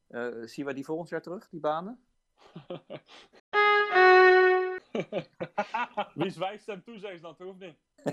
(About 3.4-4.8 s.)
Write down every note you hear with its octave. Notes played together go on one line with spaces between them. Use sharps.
G#4
F#4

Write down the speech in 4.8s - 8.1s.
Wie zwijgt stemt toe, zeggen ze dan toch of niet?